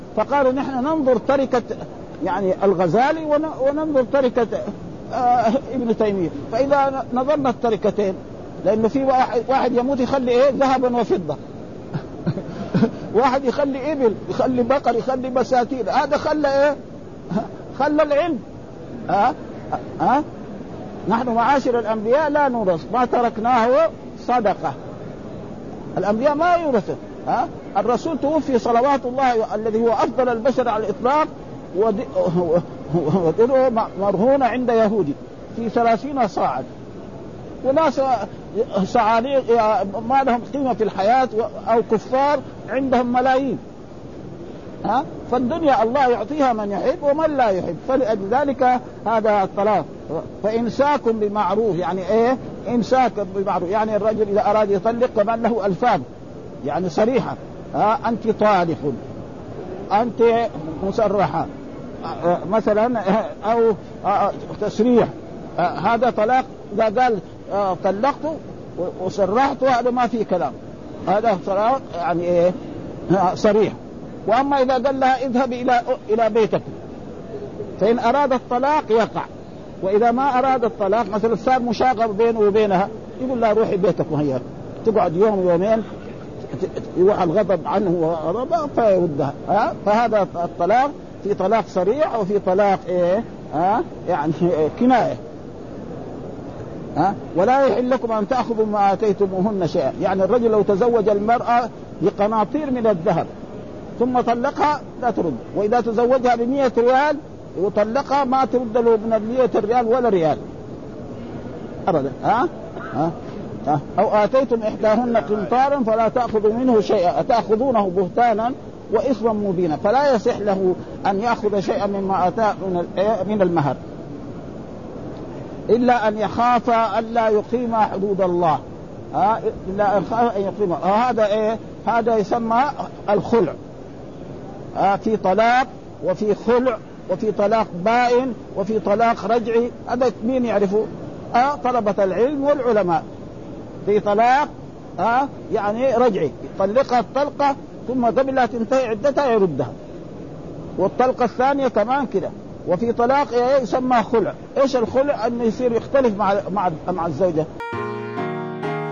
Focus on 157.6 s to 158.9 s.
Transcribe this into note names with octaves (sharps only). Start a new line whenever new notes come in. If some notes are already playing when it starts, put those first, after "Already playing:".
Already playing: A#4
A#2 G#3
D#3 F#3 A#3
D#3 A#3 G#4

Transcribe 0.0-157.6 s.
فقالوا نحن ننظر تركة يعني الغزالي وننظر تركة آه ابن تيمية. فإذا نظرنا التركتين لأنه في واحد واحد يموت يخلي إيه؟ ذهبا وفضة. واحد يخلي إبل يخلي بقر يخلي بساتين. هذا خلى إيه؟ خلى العلم. ها؟ أه؟ ها؟ أه؟ نحن معاشر الأنبياء لا نورث. ما تركناه صدقة. الأنبياء ما يورثوا ها؟ أه؟ الرسول توفي صلوات الله الذي هو أفضل البشر على الإطلاق ودره مرهونه عند يهودي. في ثلاثين صاعا وناس صعاليق ما لهم قيمة في الحياة أو كفار عندهم ملايين. ها؟ فالدنيا الله يعطيها من يحب ومن لا يحب. فلذلك هذا الطلاق. فامساك بمعروف يعني إيه؟ إمساك بمعروف. يعني الرجل إذا أراد يطلق كمان له الفاظ يعني صريحة. ها؟ أنت طالق. أنت مسرحه مثلا أو تسريح. هذا طلاق إذا قال طلقته وسرحته هذا ما في كلام. هذا طلاق يعني إيه؟ صريح. وأما إذا قال لها اذهب إلى إلى بيتك. فإن أراد الطلاق يقع. وإذا ما أراد الطلاق مثلا صار مشاغب بينه وبينها يقول لها روحي بيتك وهي تقعد يوم يومين يروح الغضب عنه وغضب فيردها. ها؟ فهذا الطلاق في طلاق صريح وفي طلاق إيه؟ ها؟ يعني كناية. ها؟ ولا يحل لكم أن تأخذوا ما آتيتموهن شيئا. يعني الرجل لو تزوج المرأة بقناطير من الذهب ثم طلقها لا ترد. وإذا تزوجها ب ريال وطلقها ما ترد له من المئة ريال ولا ريال. ابدا. ها؟ ها؟ أو آتيتم إحداهن قنطارا فلا تأخذوا منه شيئا. أتأخذونه بهتانا وإثما مبينا. فلا يصح له أن يأخذ شيئا مما أتاه من من المهر. إلا أن يخاف ألا يقيم حدود الله. ها؟ إلا أن يخاف أن يقيم. هذا إيه؟ هذا يسمى الخلع. في طلاق وفي خلع وفي طلاق بائن وفي طلاق رجعي هذا مين يعرفه؟ آه طلبة العلم والعلماء. في طلاق ها؟ يعني رجعي يطلقها الطلقة ثم قبل لا تنتهي عدتها يردها. والطلقة الثانية كمان كده. وفي طلاق يسمى خلع، إيش الخلع؟ إنه يصير يختلف مع مع مع الزوجة،